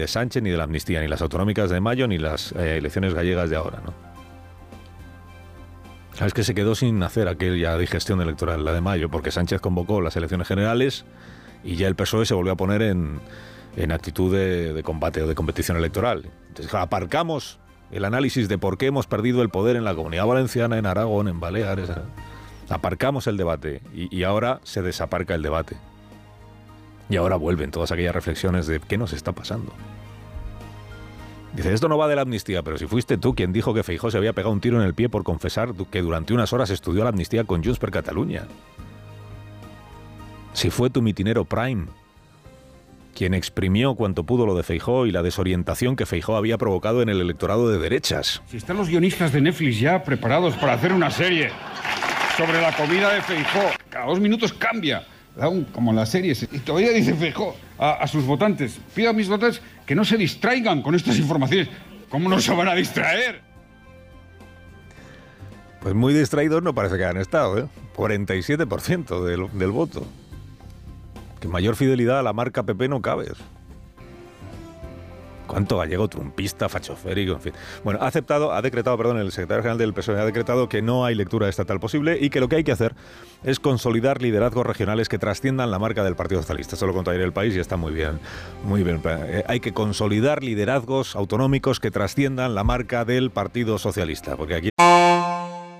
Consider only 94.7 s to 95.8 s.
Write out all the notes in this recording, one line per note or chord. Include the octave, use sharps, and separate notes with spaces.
F3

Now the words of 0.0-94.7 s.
de Sánchez, ni de la amnistía, ni las autonómicas de mayo, ni las eh, elecciones gallegas de ahora, ¿no? Es que se quedó sin hacer aquella digestión electoral, la de mayo, porque Sánchez convocó las elecciones generales y ya el PSOE se volvió a poner en, actitud de, combate o de competición electoral. Entonces aparcamos el análisis de por qué hemos perdido el poder en la comunidad valenciana, en Aragón, en Baleares. Aparcamos el debate y, ahora se desaparca el debate. Y ahora vuelven todas aquellas reflexiones de qué nos está pasando. Dice, esto no va de la amnistía, pero si fuiste tú quien dijo que Feijó se había pegado un tiro en el pie por confesar que durante unas horas estudió la amnistía con Junts per Cataluña. Si fue tu mitinero Prime quien exprimió cuanto pudo lo de Feijó y la desorientación que Feijó había provocado en el electorado de derechas. Si están los guionistas de Netflix ya preparados para hacer una serie sobre la comida de Feijó, cada dos minutos cambia, como en las series, y todavía dice Feijó a, sus votantes, pido a mis votantes que no se distraigan con estas informaciones. ¿Cómo no se van a distraer? Pues muy distraídos no parece que hayan estado, ¿eh? 47% del, del voto mayor fidelidad a la marca PP no cabe. ¿Cuánto gallego trumpista, fachoférico, en fin? Bueno, ha aceptado, ha decretado, perdón, el secretario general del PSOE ha decretado que no hay lectura estatal posible y que lo que hay que hacer es consolidar liderazgos regionales que trasciendan la marca del Partido Socialista. Eso lo contaré el país y está muy bien, muy bien. Eh, hay que consolidar liderazgos autonómicos que trasciendan la marca del Partido Socialista, porque aquí